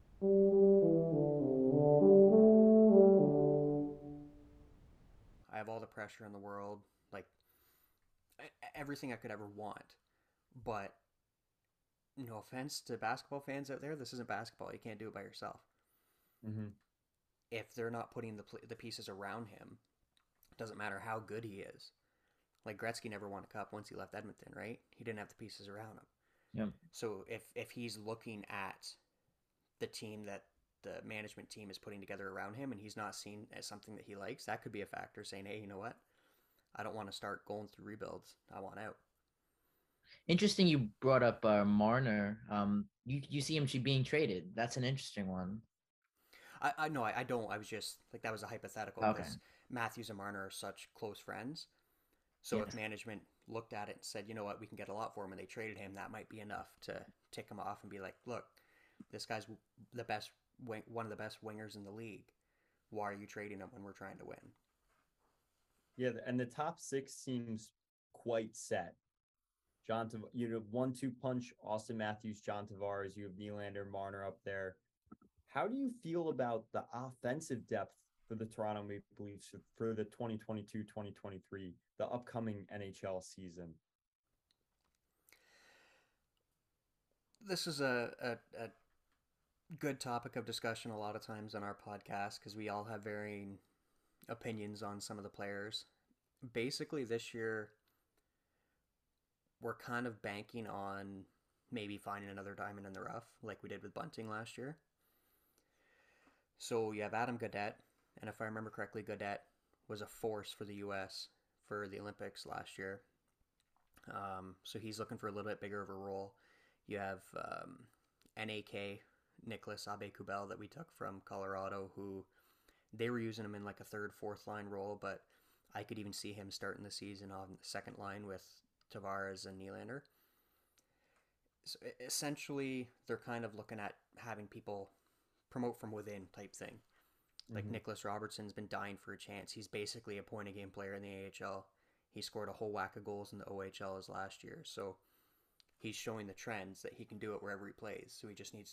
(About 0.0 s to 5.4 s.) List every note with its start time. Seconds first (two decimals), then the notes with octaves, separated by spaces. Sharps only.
0.22 G3
0.52 G3
0.82 E3
1.12 D3
1.41 C3
1.71 D3
2.01 G3
2.30 A3
2.90 G3
3.20 D3